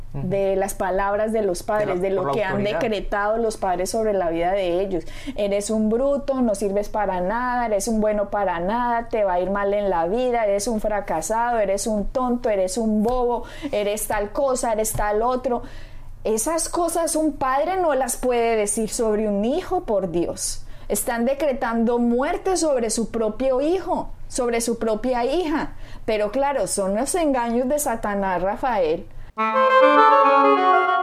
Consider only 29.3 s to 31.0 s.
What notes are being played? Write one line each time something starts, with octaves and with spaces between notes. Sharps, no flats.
A3
C5
C5
D4
A4
C#5
C#4
G#4
F#4
F5
F#4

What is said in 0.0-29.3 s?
de las palabras de los padres, de, lo que han decretado los padres sobre la vida de ellos. Eres un bruto, no sirves para nada, eres un bueno para nada, te va a ir mal en la vida, eres un fracasado, eres un tonto, eres un bobo, eres tal cosa, eres tal otro. Esas cosas un padre no las puede decir sobre un hijo, por Dios. Están decretando muerte sobre su propio hijo, sobre su propia hija. Pero claro, son los engaños de Satanás, Rafael,